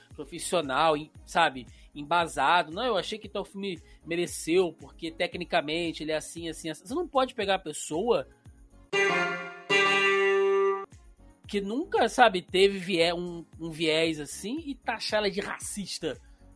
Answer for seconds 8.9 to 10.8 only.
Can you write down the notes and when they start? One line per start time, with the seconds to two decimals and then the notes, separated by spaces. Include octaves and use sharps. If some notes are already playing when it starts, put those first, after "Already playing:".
8.93 G3 G4
9.09 F3 F4
9.70 G3 G4
9.85 G3 G4